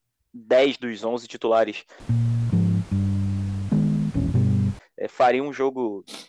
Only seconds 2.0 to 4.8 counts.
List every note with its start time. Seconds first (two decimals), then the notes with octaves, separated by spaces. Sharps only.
2.09 A#2
2.52 G#2 F3
2.91 G2
3.72 D#3 G#3 B3
4.14 E1 A#1 E2 C#4
4.34 G2 B2 G3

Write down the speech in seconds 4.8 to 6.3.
é, faria um jogo